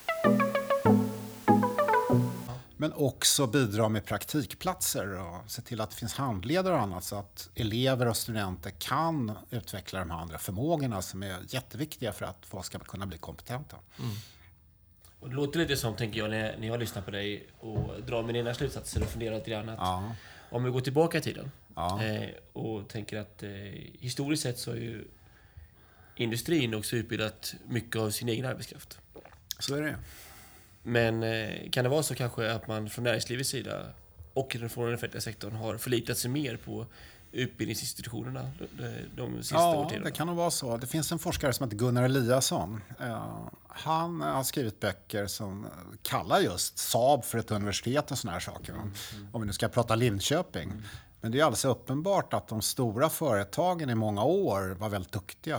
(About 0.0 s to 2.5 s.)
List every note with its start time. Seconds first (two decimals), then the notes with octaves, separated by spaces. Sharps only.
0.09 E5
0.24 B2 G#3 B3 D5
0.40 C#5
0.55 C#5
0.70 C#5
0.85 A2 G#3 B3 A4
1.48 A2 G#3 B3 G#4
1.63 B4
1.78 D5
1.88 A4
1.93 B4
2.10 B2 F#3 B3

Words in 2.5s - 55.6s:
Men också bidra med praktikplatser och se till att det finns handledare och annat så att elever och studenter kan utveckla de här andra förmågorna som är jätteviktiga för att folk ska kunna bli kompetenta. Och det låter lite som, tänker jag, när, jag lyssnar på dig och drar mina slutsatser och funderar lite grann att Ja. Om vi går tillbaka i tiden Ja. eh, och tänker att eh, historiskt sett så är ju industrin också utbildat mycket av sin egen arbetskraft. Så är det. Men eh, kan det vara så kanske att man från näringslivets sida och från den offentliga sektorn har förlitat sig mer på utbildningsinstitutionerna de, sista Ja, årtiondena? det kan nog vara så. Det finns en forskare som heter Gunnar Eliasson. Eh, Han har skrivit böcker som kallar just Saab för ett universitet och såna här saker. va? Om vi nu ska prata Linköping. Men det är alldeles uppenbart att de stora företagen i många år var väldigt duktiga